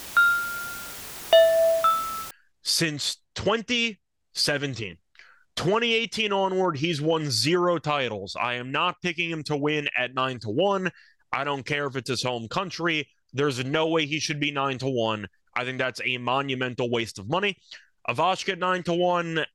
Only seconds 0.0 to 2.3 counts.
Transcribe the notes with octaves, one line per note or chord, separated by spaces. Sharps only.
F6
E5
E6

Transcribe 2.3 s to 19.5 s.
since 2017. 2018 onward, he's won zero titles. I am not picking him to win at nine to one. I don't care if it's his home country. There's no way he should be nine to one. I think that's a monumental waste of money. Ivashka at nine to one.